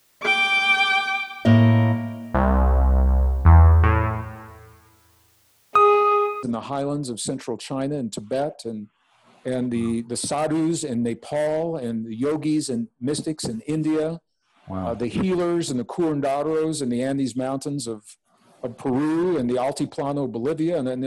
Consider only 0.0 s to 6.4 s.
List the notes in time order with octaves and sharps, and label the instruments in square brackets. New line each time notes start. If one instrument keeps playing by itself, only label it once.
[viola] G5 D6
[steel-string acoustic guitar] A2 A#3 D#5
[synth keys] C2
E2
A2
[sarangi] G#4 [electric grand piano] D#6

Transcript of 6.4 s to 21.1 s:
in the highlands of central China and Tibet and and the, the sadhus in Nepal and the yogis and mystics in India, wow. uh, the healers and the curanderos in the Andes Mountains of, of Peru and the Altiplano Bolivia and then